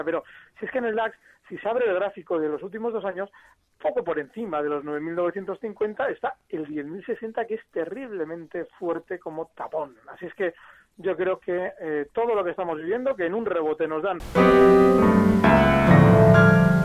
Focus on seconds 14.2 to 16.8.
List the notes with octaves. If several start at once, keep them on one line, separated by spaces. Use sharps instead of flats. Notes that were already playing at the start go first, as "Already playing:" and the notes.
F#3 B3 C4 G4 B4 D#5
G2 A3
C#2 A#3 E5
F#5
B1 E2 A2 D3 F3 A#6
G3 G4 C6 F6 G#6